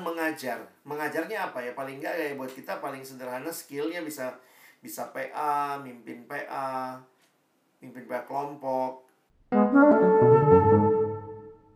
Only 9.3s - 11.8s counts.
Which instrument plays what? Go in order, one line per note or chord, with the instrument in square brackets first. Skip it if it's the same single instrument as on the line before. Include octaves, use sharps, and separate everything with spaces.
[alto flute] G#3 [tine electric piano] B3
[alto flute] C#4
D4
[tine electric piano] A3 [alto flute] A4
[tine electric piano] F#3
B2
C#3
D3
F#2
G#2
G#2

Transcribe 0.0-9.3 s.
mengajar. Mengajarnya apa ya? Paling enggak ya buat kita paling sederhana skillnya bisa bisa PA, mimpin PA, mimpin PA kelompok.